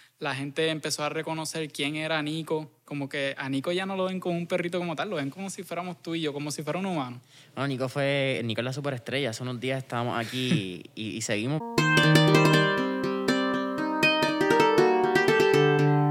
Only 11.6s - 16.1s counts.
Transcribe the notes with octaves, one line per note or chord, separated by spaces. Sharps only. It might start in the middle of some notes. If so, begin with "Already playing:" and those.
Already playing: A#3
D#3 C5
D5
D#3
D5
G3
C5
C5
G3 D5
C4
G3
C4 D5
C4
D#4
D#4 D#5
D5
D#4
G4
G3 A#4
A4
A#3 F#4
G3
G4
G3 A4
G4
D3 A4
D3